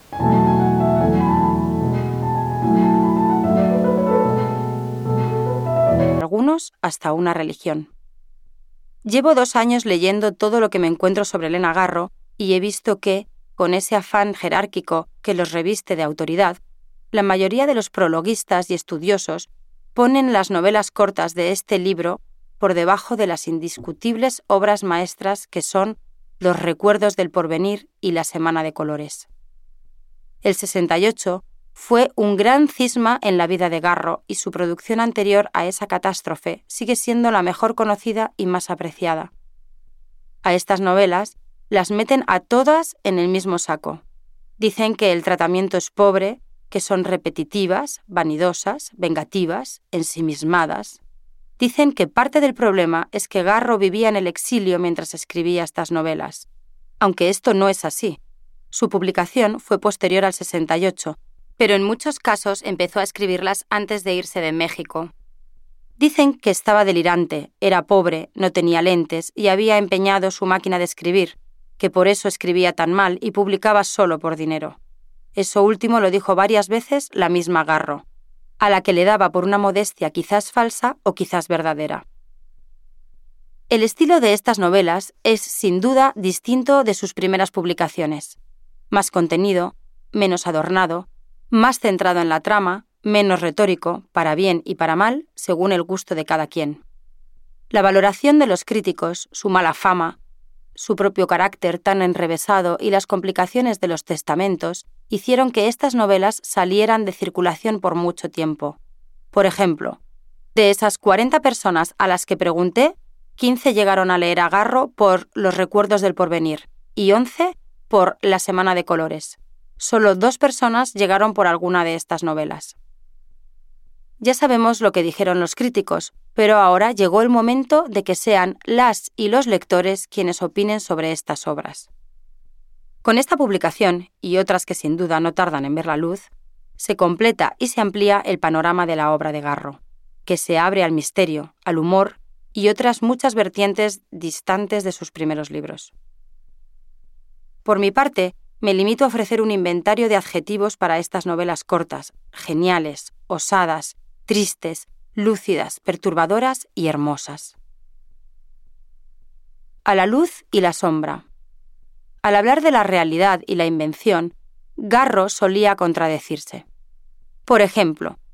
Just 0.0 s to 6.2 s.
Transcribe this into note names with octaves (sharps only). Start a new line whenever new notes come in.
G#5
E2 B2 F#3 A3 A5
A5
G#5
F#5
E5
F#5
E2 D3 F#3 A3 G#5
B5
A5
B5
B2 G#3
A5
G#5
G#5
A2 F#3 A3 G#5
A5
B5
A5
F#5
G#2 F#3 A3 E5
D5
B4
B4
C#5
A4
B4
B2 G#3 A4
B2 G#3 A4
A4
B4
E5
E5
E2 B2 G#3 D5
C#5